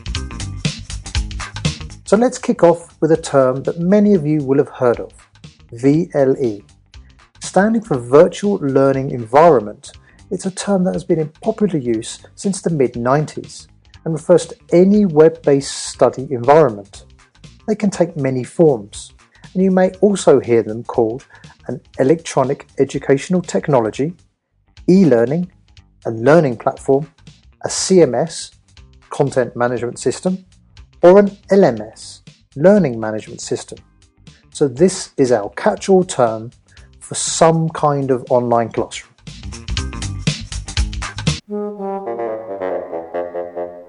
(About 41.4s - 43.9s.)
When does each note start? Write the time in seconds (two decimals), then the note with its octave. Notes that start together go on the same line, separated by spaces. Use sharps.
41.48 G#3
41.77 G3
42.06 A#2
42.18 A#2
42.28 A2
42.49 G2
42.61 F#2
42.70 F2
42.92 E2
43.14 F2
43.34 F2
43.56 F2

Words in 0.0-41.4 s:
So let's kick off with a term that many of you will have heard of, VLE, Standing for Virtual Learning Environment, it's a term that has been in popular use since the mid 90s and refers to any web based study environment. They can take many forms, and you may also hear them called an electronic educational technology, e learning, a learning platform, a CMS, content management system, or an LMS, learning management system. So, this is our catch all term for some kind of online classroom.